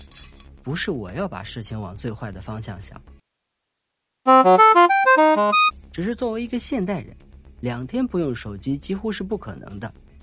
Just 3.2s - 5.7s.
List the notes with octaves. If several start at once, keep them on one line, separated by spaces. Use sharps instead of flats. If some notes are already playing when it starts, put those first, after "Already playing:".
C4
F#3
A4
F4
G5
C5
D#4
G#3
D#6